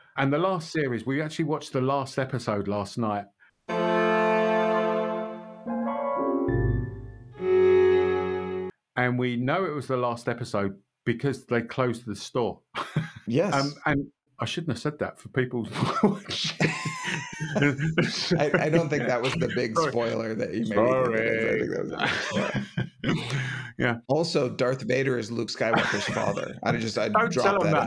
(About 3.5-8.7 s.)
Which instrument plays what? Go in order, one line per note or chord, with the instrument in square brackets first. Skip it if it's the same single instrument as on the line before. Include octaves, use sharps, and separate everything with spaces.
[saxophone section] F3 A3
[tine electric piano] A#3 C5 F5 G#5
C#5 D5 F5 A5 B5 C#6
C4 C#4 F4 G4 A4
G#1 G#2 B2 A6
[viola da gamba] F#2 F#3 G#4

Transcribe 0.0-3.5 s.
And the last series, we actually watched the last episode last night,